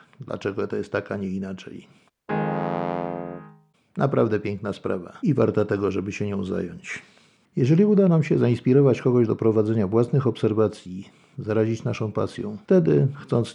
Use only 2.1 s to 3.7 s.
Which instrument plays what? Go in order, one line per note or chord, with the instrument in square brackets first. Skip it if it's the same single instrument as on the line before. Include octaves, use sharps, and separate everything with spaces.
[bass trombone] F2 [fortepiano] D#3 G#3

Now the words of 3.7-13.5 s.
Naprawdę piękna sprawa i warta tego, żeby się nią zająć. Jeżeli uda nam się zainspirować kogoś do prowadzenia własnych obserwacji, zarazić naszą pasją, wtedy, chcąc